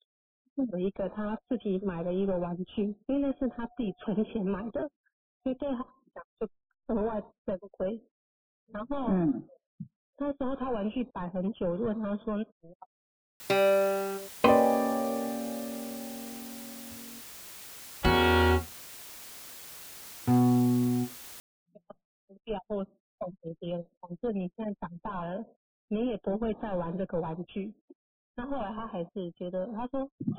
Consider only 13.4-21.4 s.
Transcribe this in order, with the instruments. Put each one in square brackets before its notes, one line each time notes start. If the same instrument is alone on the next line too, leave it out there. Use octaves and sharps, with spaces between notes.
[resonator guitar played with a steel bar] G3
[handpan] A#3 C#4 G4 [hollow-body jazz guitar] B4 D#5 C6 [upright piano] D5 G5
[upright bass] E2 B3 [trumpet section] G3 C#4 A#4 [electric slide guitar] F#4
[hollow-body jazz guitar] B2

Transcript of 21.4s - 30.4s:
不要或送给别人，反正你现在长大了，你也不会再玩这个玩具。那后来他还是觉得，他说，